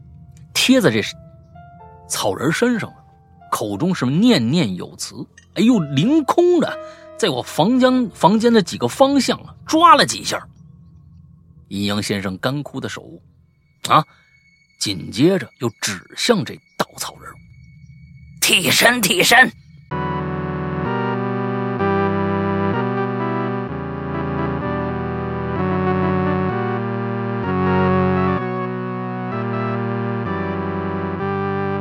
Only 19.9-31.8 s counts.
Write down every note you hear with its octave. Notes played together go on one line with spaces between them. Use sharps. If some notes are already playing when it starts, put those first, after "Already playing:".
E2 D3 F#3 B4
B2 G3 A#4
G2 E3 G3 G4
B2 G3 A#4
G4
E4
E2 C#3 G3
E4
E4
E2 B2 G3 D4
F#2 D3 F#3 E4
E4
F#4
E4
D4
A#2 G3 F#4
F#2 C#3 F#3 A#4
A#4
E5
D5
B2 F#3 C#5
A#2 G3 E5
E5
F#2 E3 G3 D5
G2 D3 G3 G4